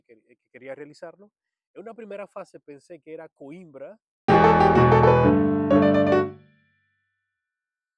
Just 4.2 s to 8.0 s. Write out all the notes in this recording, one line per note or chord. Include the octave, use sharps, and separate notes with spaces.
E1 E2 B2 G4
A4
G4
E1 E2 B2 F#4
A4
A4
B4
G2 D3 A3
G2 D3 A3 C#5
D5
D5
D5
F#4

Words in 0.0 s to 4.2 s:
quer- que quería realizarlo. En una primera fase pensé que era Coimbra,